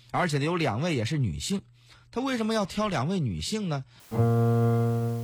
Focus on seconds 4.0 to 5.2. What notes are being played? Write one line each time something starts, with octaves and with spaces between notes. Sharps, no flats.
A#2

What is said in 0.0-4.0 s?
而且呢有两位也是女性。他为什么要挑两位女性呢？